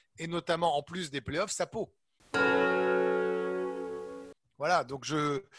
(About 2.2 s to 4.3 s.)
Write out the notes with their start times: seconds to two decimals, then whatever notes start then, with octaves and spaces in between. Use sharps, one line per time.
2.34 F#3 C#4 A4 B4 F6